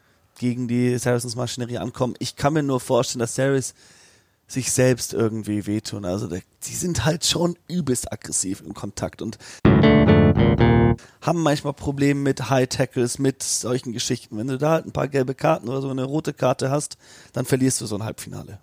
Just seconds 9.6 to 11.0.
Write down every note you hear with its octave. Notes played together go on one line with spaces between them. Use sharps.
G#1 C#2 F#2 A2
D#1 C#2 D3 A3
F2 G#2 D3 A3
G#1 C#2 A#2
D#1 C2 A#2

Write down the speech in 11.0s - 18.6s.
haben manchmal Probleme mit High Tackles, mit solchen Geschichten. Wenn du da halt ein paar gelbe Karten oder so eine rote Karte hast, dann verlierst du so ein Halbfinale.